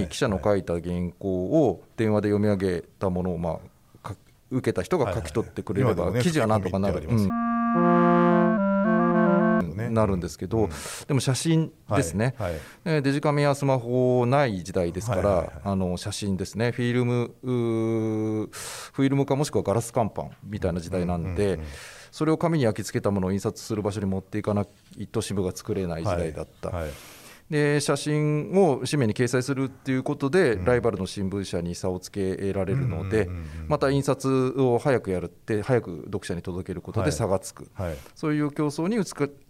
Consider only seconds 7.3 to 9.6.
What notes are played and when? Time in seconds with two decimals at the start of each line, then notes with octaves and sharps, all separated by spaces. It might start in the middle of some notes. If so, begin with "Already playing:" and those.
Already playing: A#3
7.75 F3
8.30 A3
8.57 G3
8.85 F3 A3
8.99 A#3
9.13 A3
9.27 G3
9.40 A3